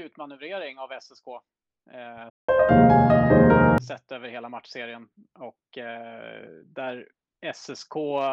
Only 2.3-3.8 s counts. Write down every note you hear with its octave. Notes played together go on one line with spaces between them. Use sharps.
C5
D#5
F1 D#2 D#3 G#3 D#4 F5
G#5
D#5
F1 D#2 D#3 G#3 D#4 C5
A#4